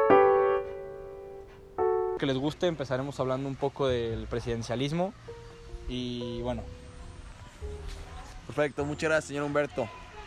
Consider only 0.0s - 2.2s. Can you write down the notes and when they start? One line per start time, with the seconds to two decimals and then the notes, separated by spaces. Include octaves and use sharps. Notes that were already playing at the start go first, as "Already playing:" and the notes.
Already playing: A4 C#5
0.10 G4 B4
1.78 F#4 A4